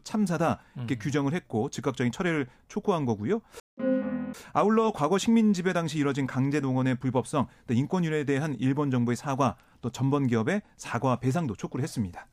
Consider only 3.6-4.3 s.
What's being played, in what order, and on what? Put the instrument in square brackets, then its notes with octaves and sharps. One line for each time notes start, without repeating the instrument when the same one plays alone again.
[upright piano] G#3 [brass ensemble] C4
[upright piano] E2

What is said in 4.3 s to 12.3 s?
아울러 과거 식민 지배 당시 이뤄진 강제 동원의 불법성, 또 인권 유례에 대한 일본 정부의 사과, 또 전번 기업의 사과 배상도 촉구를 했습니다.